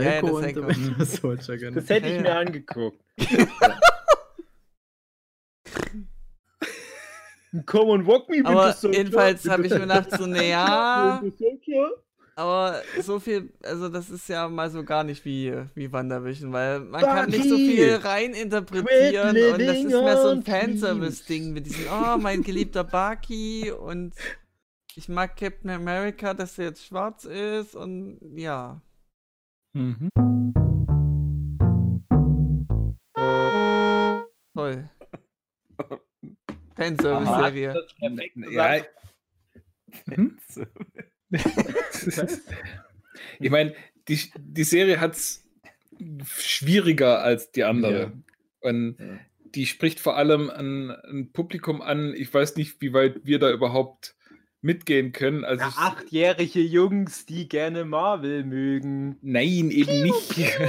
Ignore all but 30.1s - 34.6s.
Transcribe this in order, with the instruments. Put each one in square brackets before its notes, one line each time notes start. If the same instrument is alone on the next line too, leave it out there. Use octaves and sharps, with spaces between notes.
[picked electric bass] A2 B3
C2 G2 B2 D#3
D2 D3
F#2 A#2 F3
C2 D3 D#3 B3
A1
[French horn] C3 [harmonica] A#4
[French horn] G#3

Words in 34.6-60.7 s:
toll. Fanservice-Serie. Ja, gesagt. ich meine, die, die Serie hat es schwieriger als die andere. Ja. Und Ja. die spricht vor allem ein, ein Publikum an. Ich weiß nicht, wie weit wir da überhaupt mitgehen können. Also ich- achtjährige Jungs, die gerne Marvel mögen. nein, eben nicht.